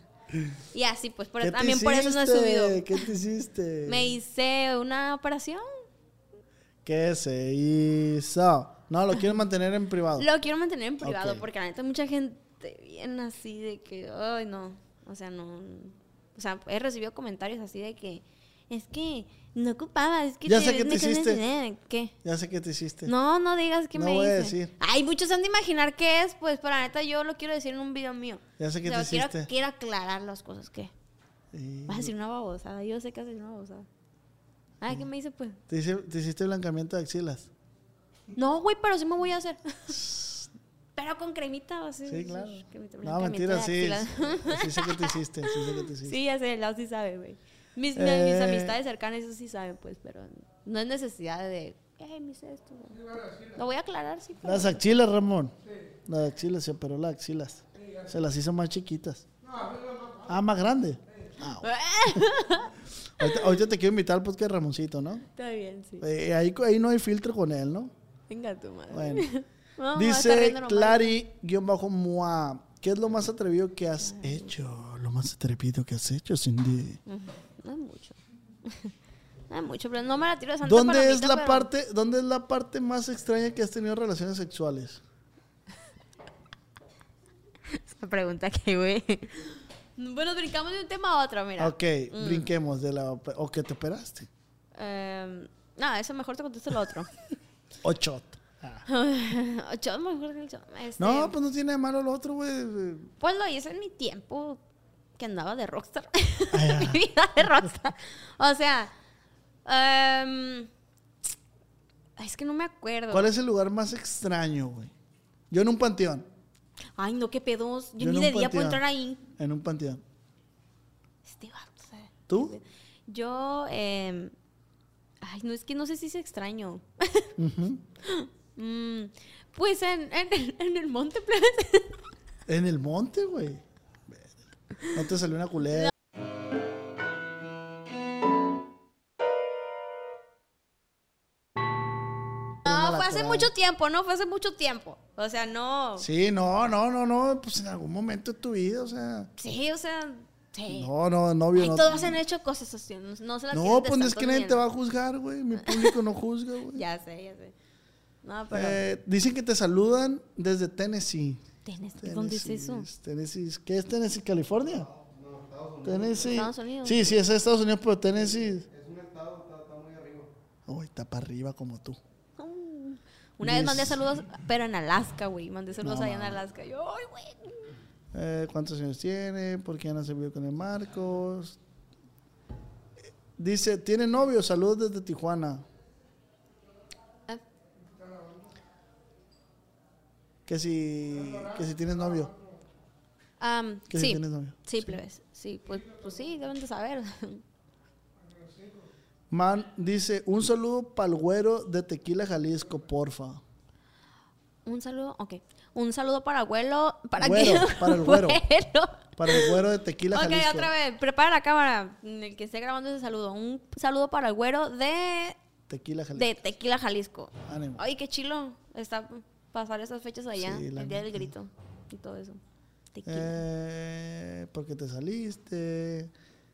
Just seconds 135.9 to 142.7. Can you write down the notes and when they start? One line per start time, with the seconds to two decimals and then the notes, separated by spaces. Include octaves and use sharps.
136.14 G#2 C3
136.52 C4 A4 F5
136.98 E3 F#6 C#7
137.38 E3
137.85 B3
138.22 F#2 A4 D5 B5
139.19 A#4 B4 D5 D#5 F5
141.56 D2 A#2 G4 A5 C#6 B6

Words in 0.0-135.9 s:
y así, pues por- ¿Qué te también por eso no he subido. ¿Qué te hiciste? Me hice una operación. ¿Qué se hizo? No, lo quiero mantener en privado. Lo quiero mantener en privado porque la neta mucha gente viene así de que, ay, no, o sea, no, o sea, he recibido comentarios así de que es que no ocupaba, es que Ya sé qué te hiciste. sin dinero". ¿Qué? Ya sé qué te hiciste. No, no digas que No me voy a hice. decir. Ay, muchos han de imaginar qué es, pues, pero la neta yo lo quiero decir en un video mío. Ya sé qué O sea, te quiero, hiciste. quiero aclarar las cosas que. Sí. Vas a decir una babosada, yo sé que vas a decir una babosada. Ay, ¿qué me hice, pues? ¿Te, hice- te hiciste blancamiento de axilas. No, güey, pero sí me voy a hacer. pero con cremita, así. Sí, claro. cremita, No, mentira, sí. Sí sé que te hiciste. Sí sé que te hiciste. Sí, ya sé, Lau sí sabe, güey. Mis, mis Eh. amistades cercanas, eso sí saben, pues, pero no es necesidad de, eh, me hice esto. güey". Lo voy a aclarar, sí. pero- Las axilas, Ramón. Las axilas, se operó las axilas. Se las hizo más chiquitas. Ah, más grande. Ah, bueno. ahorita, ahorita te quiero invitar al podcast de Ramoncito, ¿no? Está bien, sí. Eh, ahí, ahí no hay filtro con él, ¿no? Venga tu madre. Bueno. No, Dice. Clary-Mua. ¿Qué es lo más atrevido que has hecho? Lo más atrevido que has hecho, Cindy. Ujú, No es mucho. no es mucho, pero no me la tiro de santa ¿Dónde es la pero- parte, dónde es la parte más extraña que has tenido relaciones sexuales? Esa pregunta que, güey. Bueno, brincamos de un tema a otro, mira. Ok, brinquemos de la o que te operaste. Eh, no, eso mejor te contesto lo otro. O shot. Ah. Yo mejor que el. Este, No, pues no tiene de malo lo otro, güey. Pues lo hice en mi tiempo que andaba de rockstar. Ah, mi vida de rockstar. O sea, em, es que no me acuerdo. ¿Cuál es el lugar más extraño, güey? Yo en un panteón. Ay, no, qué pedos. Yo, ni de día puedo entrar ahí. En un panteón. Este vato, sea, ¿Tú? Yo, em, ay, no, es que no sé si es extraño. Mm, pues en, en, en el monte. En el monte, güey. No te salió una culera.